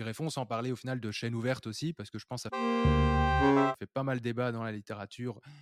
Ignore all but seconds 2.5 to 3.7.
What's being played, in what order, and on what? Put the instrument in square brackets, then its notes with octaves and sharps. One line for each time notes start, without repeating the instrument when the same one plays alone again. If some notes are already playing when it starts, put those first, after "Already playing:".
[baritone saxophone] A#3 [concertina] G4 C5 G5
[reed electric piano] D2
[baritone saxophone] C#3
[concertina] G4 C5 E5